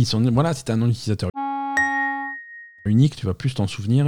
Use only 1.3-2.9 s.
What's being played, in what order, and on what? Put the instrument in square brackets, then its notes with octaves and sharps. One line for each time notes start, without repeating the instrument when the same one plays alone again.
[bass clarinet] C#4
[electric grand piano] A#6